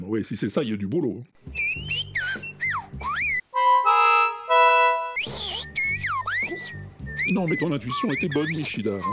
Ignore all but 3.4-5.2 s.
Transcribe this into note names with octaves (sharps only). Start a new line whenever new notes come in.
C5 B5
G#4 A#4 E6
B4 E5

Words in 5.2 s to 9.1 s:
Non, mais ton intuition était bonne, Michida. hein.